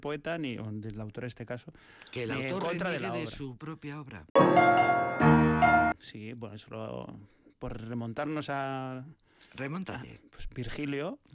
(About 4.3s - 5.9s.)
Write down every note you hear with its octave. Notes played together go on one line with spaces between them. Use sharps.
C3 F3 C4 D#4 C#5
F5
F5
D#2 D#3 A#3 D#4
F5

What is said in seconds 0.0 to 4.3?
poeta ni del autor en este caso. que el ni en autor contra de reniegue la de, su propia obra.